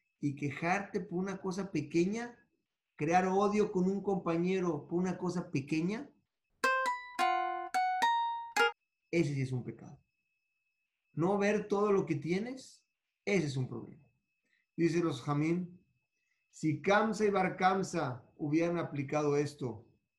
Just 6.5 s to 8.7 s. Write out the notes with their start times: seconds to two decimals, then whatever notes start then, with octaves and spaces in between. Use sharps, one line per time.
6.64 C5
6.86 B5
7.19 F4 F#5
7.74 F#5
8.02 A#5
8.56 G#4 A#4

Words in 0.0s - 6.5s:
y quejarte por una cosa pequeña, crear odio con un compañero por una cosa pequeña,